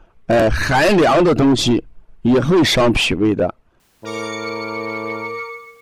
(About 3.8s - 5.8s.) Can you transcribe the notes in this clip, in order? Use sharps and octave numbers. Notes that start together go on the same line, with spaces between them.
A2 A#4 D6 C#7